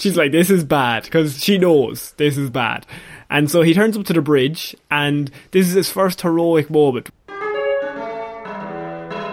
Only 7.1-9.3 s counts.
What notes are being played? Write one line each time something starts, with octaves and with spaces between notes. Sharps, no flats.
G4
G#4
C#5
C#4
A3
G3
E2
G3